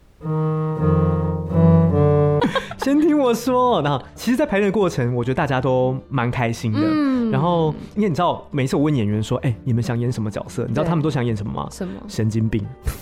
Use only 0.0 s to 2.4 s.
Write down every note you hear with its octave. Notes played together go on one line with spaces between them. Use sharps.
D#3
F2 D#3
F#2 E3
D3